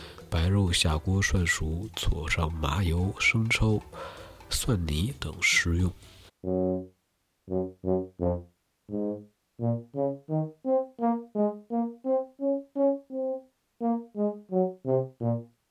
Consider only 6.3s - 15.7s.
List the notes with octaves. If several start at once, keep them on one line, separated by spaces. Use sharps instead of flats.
F#2
F#2
F#2
F2
G#2
A#2
C#3
D#3
C4
A#3
G#3
A#3
C4
C#4
C#4
C4
A#3
G#3
F#3
C3
A#2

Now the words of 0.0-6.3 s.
白肉下锅涮熟，佐上麻油、生抽、蒜泥等食用。